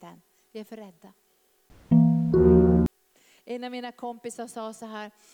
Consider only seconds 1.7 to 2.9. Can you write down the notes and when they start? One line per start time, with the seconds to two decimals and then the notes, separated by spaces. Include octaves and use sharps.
1.91 E3 A#3
2.34 D#2 F3 F#4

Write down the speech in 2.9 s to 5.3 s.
En av mina kompisar sa så här,